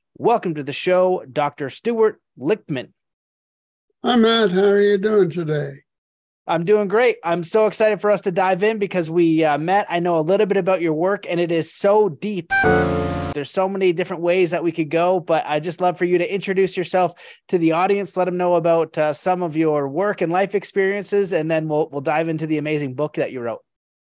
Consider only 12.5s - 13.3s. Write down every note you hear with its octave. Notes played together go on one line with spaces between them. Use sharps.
G5
F2 D3 F3 A3 C#4 F#5